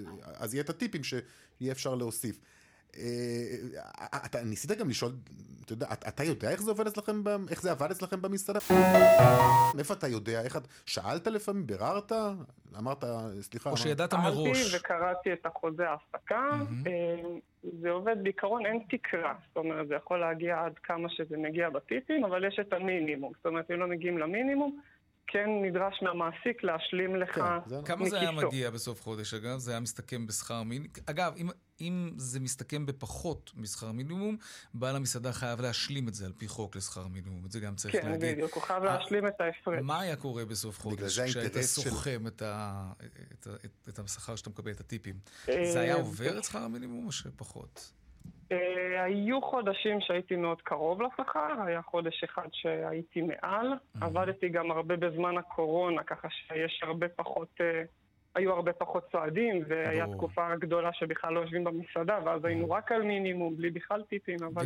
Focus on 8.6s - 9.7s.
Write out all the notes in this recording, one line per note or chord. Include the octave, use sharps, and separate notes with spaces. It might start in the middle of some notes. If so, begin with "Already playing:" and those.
F#3
E5
B2
A#5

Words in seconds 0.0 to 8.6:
אז יהיה את הטיפים שיהיה אפשר להוסיף. אתה ניסית גם לשאול, אתה יודע, אתה יודע איך זה עובד אצלכם, איך זה עבד אצלכם במסעדה?